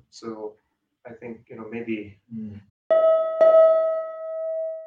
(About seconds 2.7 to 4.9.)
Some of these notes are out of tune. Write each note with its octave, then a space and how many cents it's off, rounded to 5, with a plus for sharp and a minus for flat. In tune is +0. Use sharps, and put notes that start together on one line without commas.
E5 -40
E5 -40